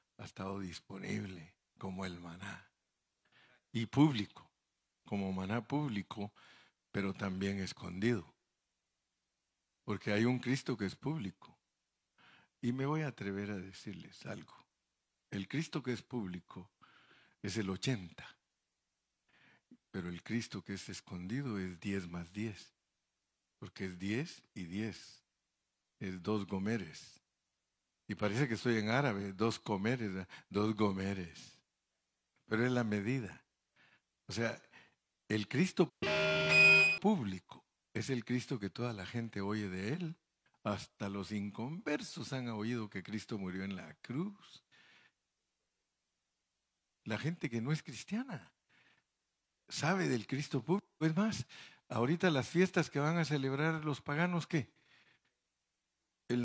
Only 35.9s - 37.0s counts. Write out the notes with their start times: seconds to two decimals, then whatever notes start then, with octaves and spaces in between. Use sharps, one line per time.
36.03 G4 D#5
36.49 D#7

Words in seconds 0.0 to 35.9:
ha estado disponible como el maná y público, como maná público, pero también escondido. Porque hay un Cristo que es público. Y me voy a atrever a decirles algo. El Cristo que es público es el 80, pero el Cristo que es escondido es 10 más 10, porque es 10 y 10 es dos gomeres. Y parece que estoy en árabe, dos comeres, dos gomeres. Pero es la medida. O sea, el Cristo